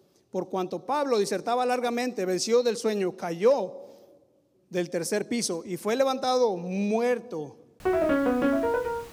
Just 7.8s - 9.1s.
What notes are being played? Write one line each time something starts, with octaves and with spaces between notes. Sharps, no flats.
F#4
E4
D#4
C#4
B3
C#4
E4
A#4
B4
A#4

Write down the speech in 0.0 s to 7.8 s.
por cuanto Pablo disertaba largamente, venció del sueño, cayó del tercer piso y fue levantado muerto.